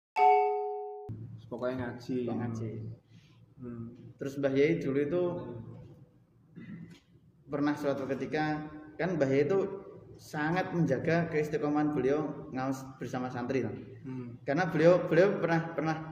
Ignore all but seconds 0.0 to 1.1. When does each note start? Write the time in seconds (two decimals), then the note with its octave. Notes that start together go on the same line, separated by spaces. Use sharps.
0.16 G#4 F#5 A5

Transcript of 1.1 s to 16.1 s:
Pokoknya ngaji. Ngaji. Hmm. Terus Mbah Yai dulu itu pernah suatu ketika kan Mbah Yai itu sangat menjaga keistiqomahan beliau ngaus bersama santri. Hmm. Karena beliau beliau pernah pernah